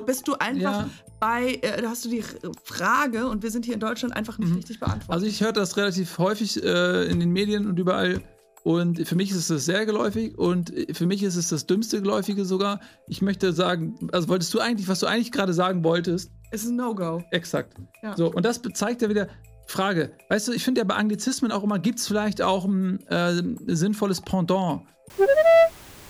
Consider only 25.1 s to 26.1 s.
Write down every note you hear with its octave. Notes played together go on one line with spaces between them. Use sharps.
G4
C#5
D#5
E5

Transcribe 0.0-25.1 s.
bist du einfach Ja. bei, äh, da hast du die Frage und wir sind hier in Deutschland einfach nicht richtig beantwortet. Also ich höre das relativ häufig äh, in den Medien und überall. Und für mich ist es sehr geläufig und für mich ist es das dümmste Geläufige sogar. Ich möchte sagen, also wolltest du eigentlich, was du eigentlich gerade sagen wolltest, es ist ein No-Go. exakt. Ja. So, und das zeigt ja wieder, Frage, weißt du, ich finde ja bei Anglizismen auch immer, gibt es vielleicht auch ein äh, sinnvolles Pendant,